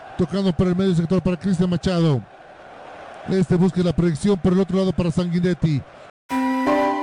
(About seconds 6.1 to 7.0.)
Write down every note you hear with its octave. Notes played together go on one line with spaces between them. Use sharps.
C4 B5
D4 G4 D5 C6